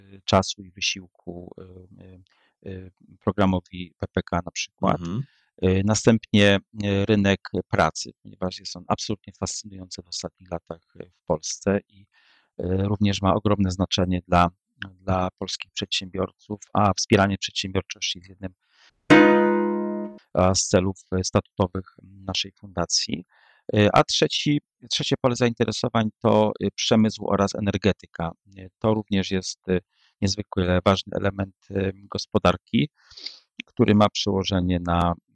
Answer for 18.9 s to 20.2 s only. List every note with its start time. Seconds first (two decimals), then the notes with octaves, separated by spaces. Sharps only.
19.10 G#3 D#4 F4 B4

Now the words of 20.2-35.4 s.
z celów statutowych naszej fundacji. A trzeci, trzecie pole zainteresowań to przemysł oraz energetyka. To również jest niezwykle ważny element gospodarki, który ma przełożenie na,